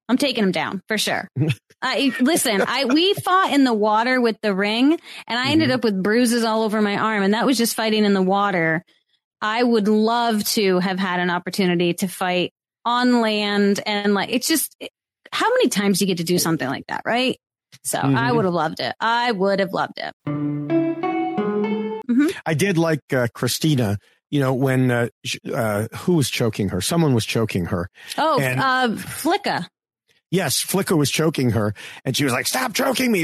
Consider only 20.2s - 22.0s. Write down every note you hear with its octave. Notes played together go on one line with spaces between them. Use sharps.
D3
E4
F#4
G#3
A4